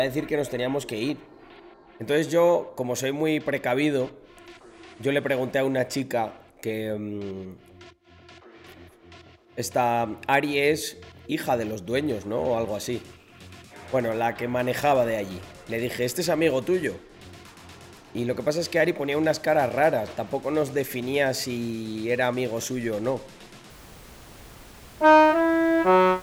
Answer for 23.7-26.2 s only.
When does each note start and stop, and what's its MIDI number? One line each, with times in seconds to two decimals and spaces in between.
25.02 25.27 63
25.33 25.80 64
25.84 26.11 54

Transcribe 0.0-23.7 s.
a decir que nos teníamos que ir. Entonces yo, como soy muy precavido, yo le pregunté a una chica que mm, esta Ari es hija de los dueños, ¿no? O algo así. Bueno, la que manejaba de allí. Le dije, ¿este es amigo tuyo? Y lo que pasa es que Ari ponía unas caras raras, tampoco nos definía si era amigo suyo o no.